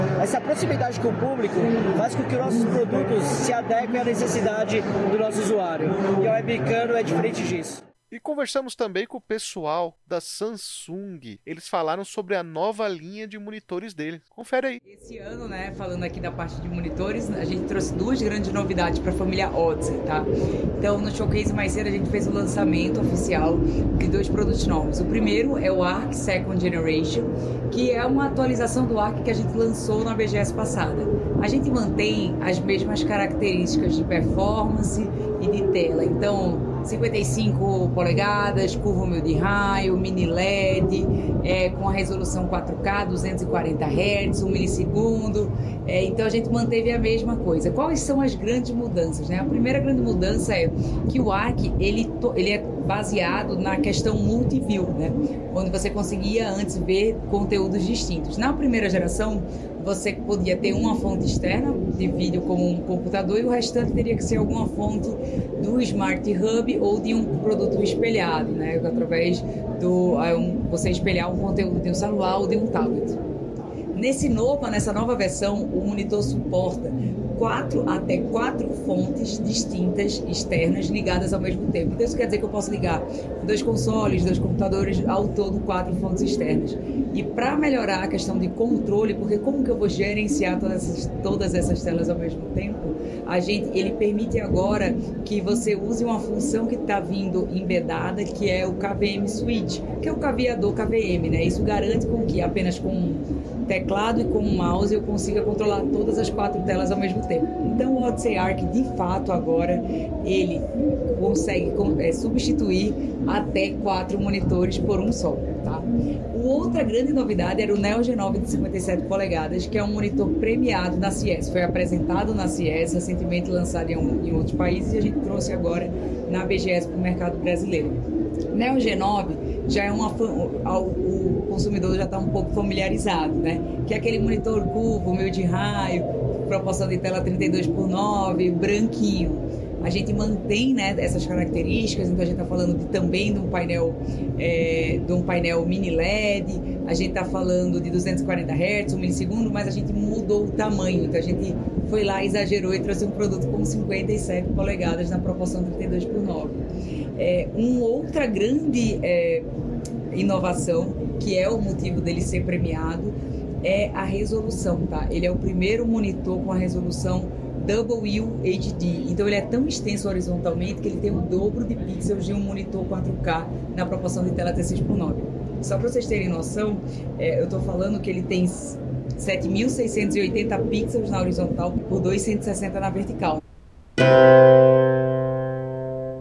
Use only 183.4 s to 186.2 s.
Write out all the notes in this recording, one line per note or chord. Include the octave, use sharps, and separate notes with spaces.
C3 B4